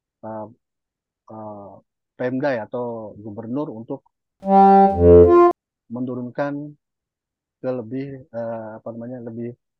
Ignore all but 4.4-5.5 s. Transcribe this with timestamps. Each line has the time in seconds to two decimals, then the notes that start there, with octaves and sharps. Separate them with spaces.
4.45 G3
4.92 F2
5.26 F4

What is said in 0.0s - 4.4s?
uh, uh, Pemda ya, atau gubernur untuk